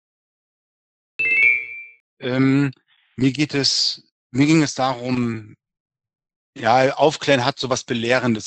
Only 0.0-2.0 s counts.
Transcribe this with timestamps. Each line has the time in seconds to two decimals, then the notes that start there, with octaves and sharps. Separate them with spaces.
1.19 E7
1.25 C7
1.31 E7
1.37 C#7
1.43 D7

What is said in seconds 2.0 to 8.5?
Ähm, mir geht es mir ging es darum, ja, aufklären hat so was Belehrendes.